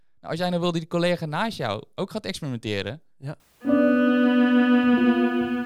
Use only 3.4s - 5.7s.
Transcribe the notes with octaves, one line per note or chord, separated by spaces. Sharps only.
B3 C#4 D4 D5
A#3 F4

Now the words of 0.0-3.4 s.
Nou, als jij nou wil dat die collega naast jou ook gaat experimenteren, ja.